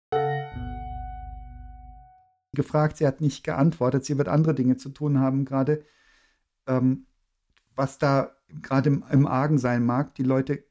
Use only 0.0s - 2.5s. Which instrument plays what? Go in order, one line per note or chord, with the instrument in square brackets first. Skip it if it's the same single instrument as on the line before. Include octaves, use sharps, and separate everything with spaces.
[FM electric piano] C#3 F5 A#6 [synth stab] A4 [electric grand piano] F#5
[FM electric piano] G#1 D2 B2